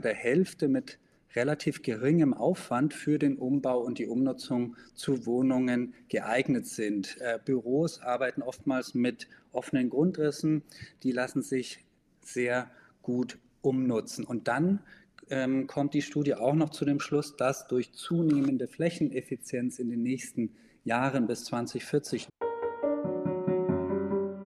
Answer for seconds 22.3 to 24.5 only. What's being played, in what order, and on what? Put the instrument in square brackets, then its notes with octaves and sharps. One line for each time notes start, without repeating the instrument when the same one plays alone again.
[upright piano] A#4
A#4
D4
F#3
F#3
F#3
F#2
G3
G3